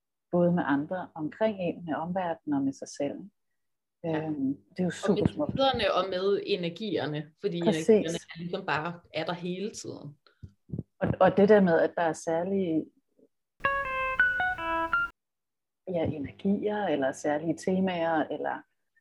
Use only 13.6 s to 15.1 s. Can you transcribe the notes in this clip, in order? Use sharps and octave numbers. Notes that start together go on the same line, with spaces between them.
C#5
C5
F#6
F#5
E4
F6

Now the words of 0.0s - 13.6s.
både med andre omkring en, med omverdenen og med sig selv. Ja. Øhm, det er jo super og smukt. Og med energierne, fordi Præcis. energierne er ligesom bare er der hele tiden. Og, og det der med, at der er særlige